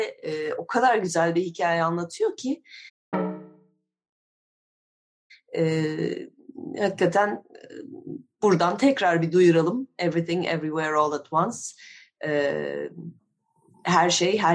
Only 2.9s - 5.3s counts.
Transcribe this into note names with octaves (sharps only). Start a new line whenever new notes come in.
D#3 F#3 D#4 A4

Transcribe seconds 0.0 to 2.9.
e, o kadar güzel bir hikaye anlatıyor ki